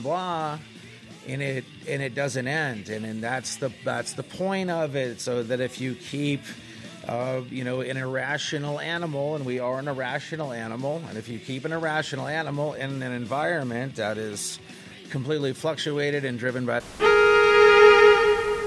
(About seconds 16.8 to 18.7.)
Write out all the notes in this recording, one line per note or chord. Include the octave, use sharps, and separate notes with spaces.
G#4 A#4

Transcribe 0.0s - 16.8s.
blah and it and it doesn't end and and that's the that's the point of it so that if you keep uh, you know an irrational animal and we are an irrational animal and if you keep an irrational animal in an environment that is completely fluctuated and driven by